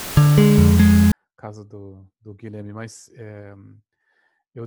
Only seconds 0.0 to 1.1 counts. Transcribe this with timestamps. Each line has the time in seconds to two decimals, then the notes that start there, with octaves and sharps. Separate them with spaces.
0.17 D3
0.38 G#3
0.58 F2
0.79 G#3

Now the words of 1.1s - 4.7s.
caso do, do Guilherme, mas é, eu